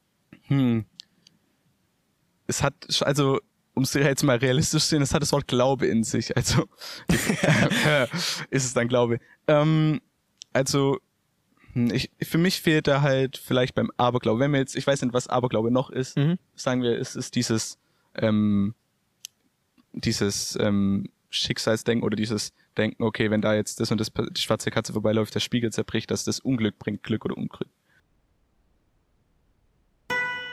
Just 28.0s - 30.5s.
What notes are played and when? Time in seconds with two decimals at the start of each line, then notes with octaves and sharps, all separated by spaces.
30.10 B4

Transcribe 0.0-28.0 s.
hm. Es hat, also, um es jetzt mal realistisch zu sehen, es hat das Wort Glaube in sich. Also, ist es dann Glaube. Ähm, also, hm, ich, für mich fehlt da halt vielleicht beim Aberglaube. Wenn wir jetzt, ich weiß nicht, was Aberglaube noch ist, Mhm. sagen wir, es ist dieses, ähm, dieses ähm, Schicksalsdenken oder dieses Denken, okay, wenn da jetzt das und das die schwarze Katze vorbeiläuft, der Spiegel zerbricht, dass das Unglück bringt, Glück oder Unglück.